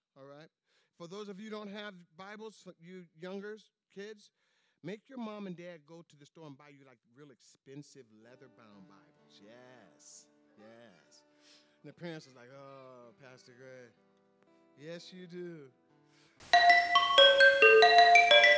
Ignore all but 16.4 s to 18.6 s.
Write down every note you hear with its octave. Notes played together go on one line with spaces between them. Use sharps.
F5
B6
C#6
C#5
G6
A4
F5
F5
D7
D5
B6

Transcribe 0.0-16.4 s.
All right. For those of you who don't have Bibles, you youngers, kids, make your mom and dad go to the store and buy you like real expensive leather bound Bibles. Yes, yes. And the parents was like, oh, Pastor Greg. Yes, you do.